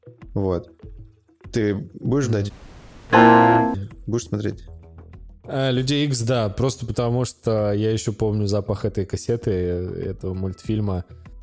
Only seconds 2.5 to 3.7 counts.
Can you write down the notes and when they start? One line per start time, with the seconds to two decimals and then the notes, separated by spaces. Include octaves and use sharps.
3.13 A#2 A#3 C4 E4 F4 B4 A5 G#6